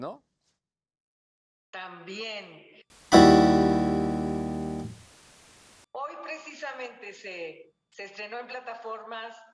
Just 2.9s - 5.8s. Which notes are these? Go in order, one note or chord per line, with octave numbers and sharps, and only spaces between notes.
D#2 G3 E4 F#4 B5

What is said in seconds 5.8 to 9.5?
Hoy precisamente se, se estrenó en plataformas